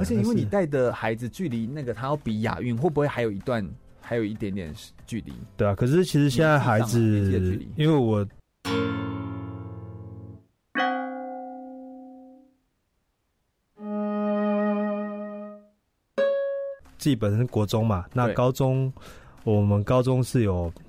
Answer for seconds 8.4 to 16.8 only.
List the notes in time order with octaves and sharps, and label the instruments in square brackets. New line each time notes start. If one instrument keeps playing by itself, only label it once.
[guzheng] F#2 A2 F3 F4 A4 B5
[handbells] C4 D4 C5 F#5
[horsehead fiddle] G#3 D#5
[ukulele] C#5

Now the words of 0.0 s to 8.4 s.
而且因为你带的孩子距离那个他要比亚运，会不会还有一段，还有一点点距离？对啊，可是其实现在孩子，因为我